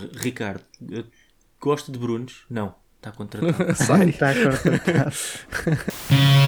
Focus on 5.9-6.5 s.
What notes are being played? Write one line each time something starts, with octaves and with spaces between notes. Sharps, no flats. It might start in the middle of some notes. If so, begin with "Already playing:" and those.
C#3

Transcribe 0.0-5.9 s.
Ricardo? Eh, Gosta de Brunos? Não, está contratado. Sai. Está contratado.